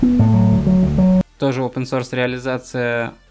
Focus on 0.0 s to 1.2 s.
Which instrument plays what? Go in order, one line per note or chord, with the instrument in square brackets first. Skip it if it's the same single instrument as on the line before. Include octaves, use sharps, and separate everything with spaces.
[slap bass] B3
A2
F#3
D2
F#3
D2
F#3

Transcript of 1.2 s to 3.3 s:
тоже open source реализация